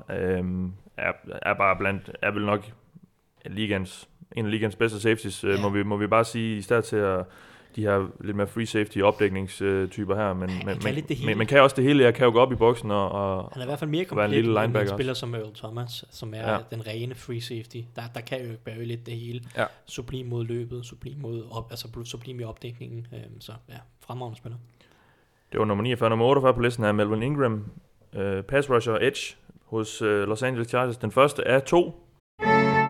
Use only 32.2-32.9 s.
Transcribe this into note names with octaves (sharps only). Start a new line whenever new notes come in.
C#3 F#3 A3 A4